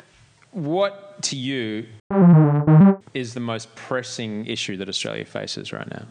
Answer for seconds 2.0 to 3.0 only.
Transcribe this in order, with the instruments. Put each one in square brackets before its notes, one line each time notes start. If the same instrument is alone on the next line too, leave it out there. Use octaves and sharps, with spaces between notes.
[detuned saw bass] G3
F3
D#3
D3
D#3
G3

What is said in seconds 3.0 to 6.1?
is the most pressing issue that Australia faces right now?